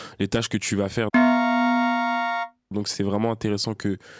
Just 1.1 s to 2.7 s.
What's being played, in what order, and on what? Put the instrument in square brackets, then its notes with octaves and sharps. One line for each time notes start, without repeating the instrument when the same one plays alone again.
[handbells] B3 [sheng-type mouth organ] F5 A#5 C#6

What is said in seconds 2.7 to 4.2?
Donc c'est vraiment intéressant que